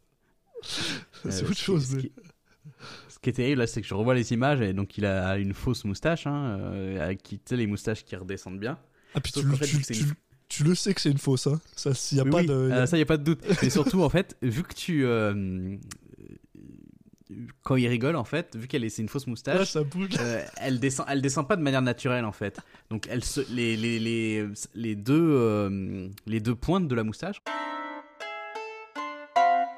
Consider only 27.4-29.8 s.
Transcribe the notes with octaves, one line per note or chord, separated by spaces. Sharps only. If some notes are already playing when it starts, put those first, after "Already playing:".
C4 D4 D#4 E5
G#4 E5
A4
D4 C6
C4 F#4 F5 B5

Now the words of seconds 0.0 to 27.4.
c'est autre chose, mais... Ce qui est terrible là, c'est que je revois les images et donc il a une fausse moustache, hein, euh, qui, tu sais, les moustaches qui redescendent bien. Ah, puis Sauf tu, qu'en fait, tu- tu- une- tu le sais que c'est une fausse, hein. Ça, s'il y a Oui, pas oui, de. il y a- euh, ça y a pas de doute. Mais surtout en fait, vu que tu, euh, quand il rigole en fait, vu qu'elle est, c'est une fausse moustache. ça bouge. euh, elle descend, elle descend pas de manière naturelle en fait. Donc elle se, les les les les deux euh, les deux pointes de la moustache,